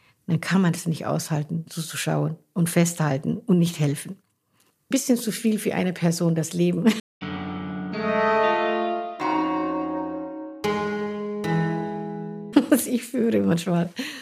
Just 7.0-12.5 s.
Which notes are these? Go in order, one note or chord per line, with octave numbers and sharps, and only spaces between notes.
F#2 D3
G#3 A3 D#5
F4
F2 C#4 D#4 F#4 A#5
G#3
E3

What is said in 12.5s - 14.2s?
was ich führe manchmal.